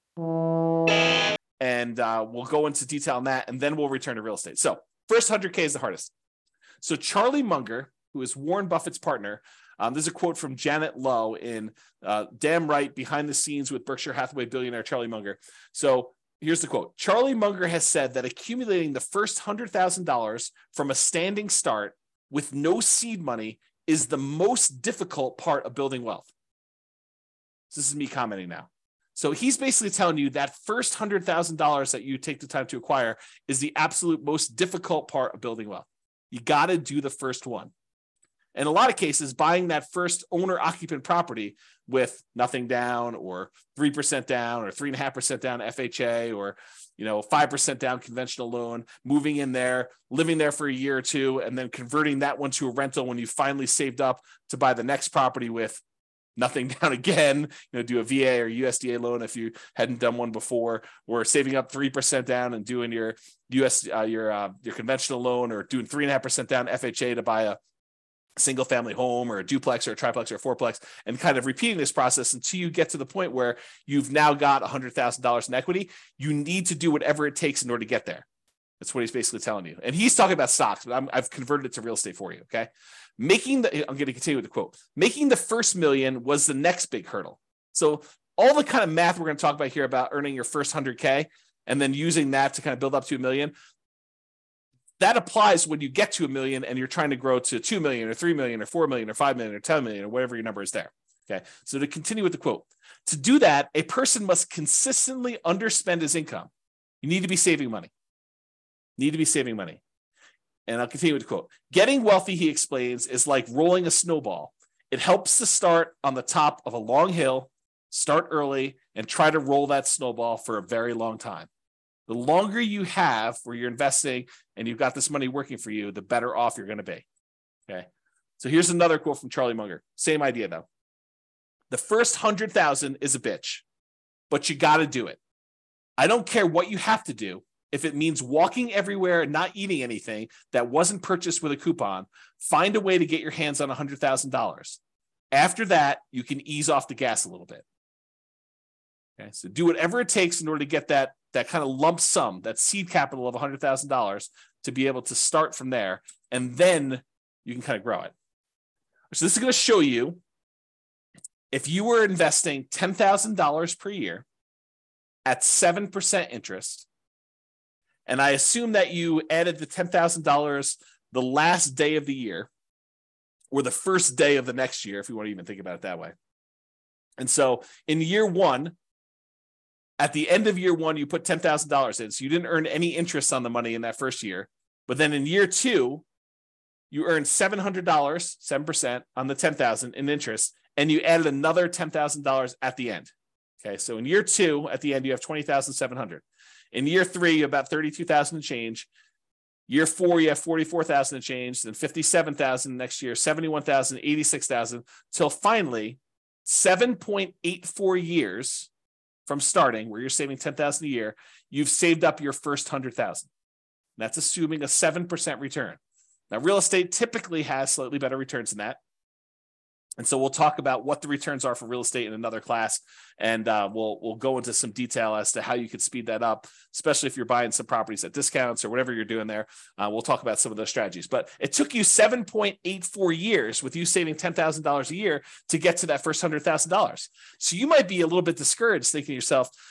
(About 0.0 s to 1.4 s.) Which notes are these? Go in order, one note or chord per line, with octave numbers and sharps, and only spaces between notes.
E3
A4 D#5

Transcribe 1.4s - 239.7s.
and uh, we'll go into detail on that, and then we'll return to real estate. So first hundred k is the hardest. So Charlie Munger, who is Warren Buffett's partner, um, there's a quote from Janet Lowe in uh, Damn Right Behind the Scenes with Berkshire Hathaway billionaire Charlie Munger. So here's the quote Charlie Munger has said that accumulating the first $100,000 from a standing start with no seed money is the most difficult part of building wealth. So This is me commenting now. So he's basically telling you that first $100,000 that you take the time to acquire is the absolute most difficult part of building wealth. You got to do the first one in a lot of cases, buying that first owner occupant property with nothing down or 3% down or 3.5% down FHA or you know 5% down conventional loan moving in there living there for a year or two and then converting that one to a rental when you finally saved up to buy the next property with nothing down again you know do a va or usda loan if you hadn't done one before or saving up 3% down and doing your us uh, your uh, your conventional loan or doing 3.5% down fha to buy a single family home or a duplex or a triplex or a fourplex and kind of repeating this process until you get to the point where you've now got $100,000 in equity. You need to do whatever it takes in order to get there. That's what he's basically telling you. And he's talking about stocks, but i have converted it to real estate for you. Okay. Making the, I'm going to continue with the quote making the first million was the next big hurdle. So, all the kind of math we're going to talk about here about earning your first 100K and then using that to kind of build up to a million, that applies when you get to a million and you're trying to grow to 2 million or 3 million or 4 million or 5 million or 10 million or whatever your number is there. Okay. So to continue with the quote, to do that, a person must consistently underspend his income. You need to be saving money. Need to be saving money. And I'll continue with the quote. Getting wealthy, he explains, is like rolling a snowball. It helps to start on the top of a long hill, start early, and try to roll that snowball for a very long time the longer you have where you're investing and you've got this money working for you, the better off you're going to be. Okay. So here's another quote from Charlie Munger. Same idea though. The first hundred thousand is a bitch, but you got to do it. I don't care what you have to do. If it means walking everywhere and not eating anything that wasn't purchased with a coupon, find a way to get your hands on $100,000. After that, you can ease off the gas a little bit. Okay, so do whatever it takes in order to get that that kind of lump sum, that seed capital of $100,000 to be able to start from there. And then you can kind of grow it. So this is going to show you if you were investing $10,000 per year at 7% interest, and I assume that you added the $10,000 the last day of the year or the first day of the next year, if you want to even think about it that way. And so in year one, at the end of year one, you put $10,000 in. So you didn't earn any interest on the money in that first year. But then in year two, you earned $700, 7% on the 10,000 in interest, and you added another $10,000 at the end. Okay. So in year two, at the end, you have 20,700. In year three, about 32,000 to change. Year four, you have 44,000 to change, then 57,000 next year, 71,000, 86,000, till finally 7.84 years from starting, where you're saving 10,000 a year, you've saved up your first 100,000. That's assuming a 7% return. Now, real estate typically has slightly better returns than that. And so we'll talk about what the returns are for real estate in another class, and uh, we'll we'll go into some detail as to how you could speed that up, especially if you're buying some properties at discounts or whatever you're doing there. Uh, we'll talk about some of those strategies. But it took you 7.84 years with you saving ten thousand dollars a year to get to that first hundred thousand dollars. So you might be a little bit discouraged, thinking to yourself,